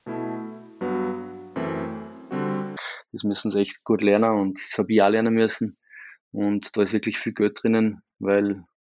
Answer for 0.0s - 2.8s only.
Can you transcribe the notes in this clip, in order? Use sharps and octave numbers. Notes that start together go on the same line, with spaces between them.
B2 A3 E4
G2 F#3 B3 F#4
F#2 E3 A3 C4
D3 G3 C4 F#4